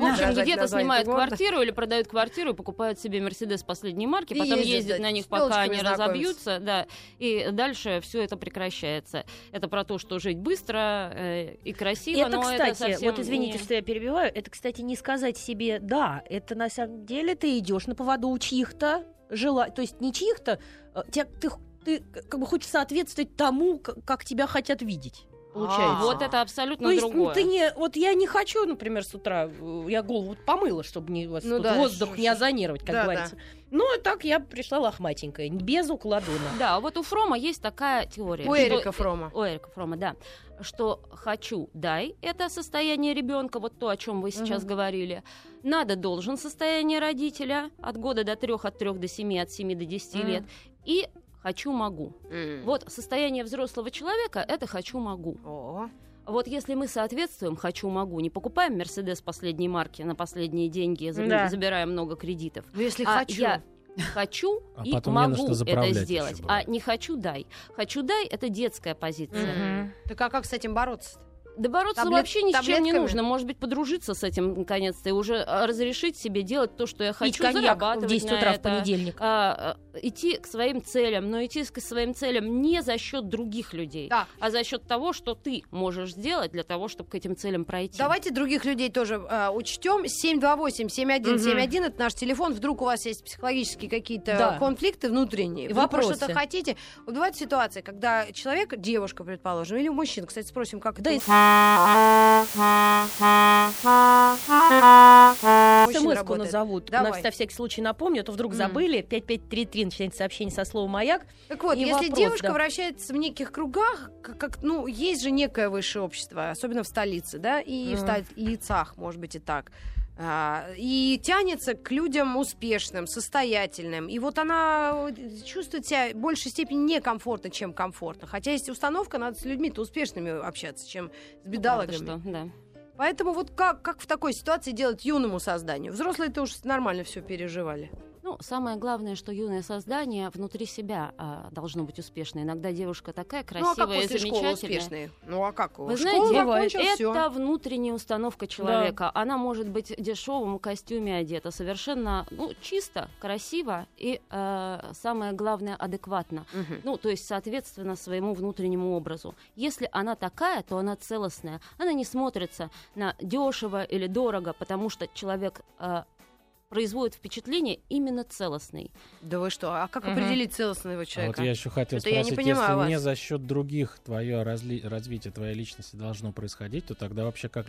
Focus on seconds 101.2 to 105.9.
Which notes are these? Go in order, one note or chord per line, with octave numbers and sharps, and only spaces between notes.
G#3
F3
G#3
A3
G#3
G#3
B3
D4
E4
C4
B3
A3